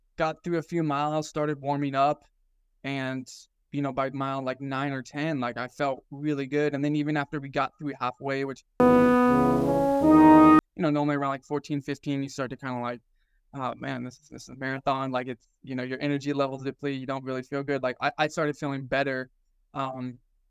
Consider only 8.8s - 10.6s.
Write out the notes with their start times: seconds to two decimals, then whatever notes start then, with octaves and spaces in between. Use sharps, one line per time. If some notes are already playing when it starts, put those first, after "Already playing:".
Already playing: G#1 F#2 E3 B3
9.27 C#2 C#3 E3
9.65 C#4
10.02 E2 D#3 D#4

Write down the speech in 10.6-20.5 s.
you know, normally around like 14, 15, you start to kind of like, oh man, this is this is a marathon. Like it's, you know, your energy levels deplete, you don't really feel good. Like I, I started feeling better um,